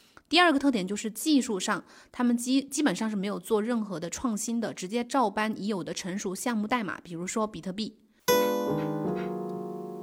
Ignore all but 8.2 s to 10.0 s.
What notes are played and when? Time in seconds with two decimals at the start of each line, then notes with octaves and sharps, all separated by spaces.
8.28 G#3 B3 D4 F4 B4
8.66 D#3 G#3 D4
9.04 F#3 A#3 F4 G#4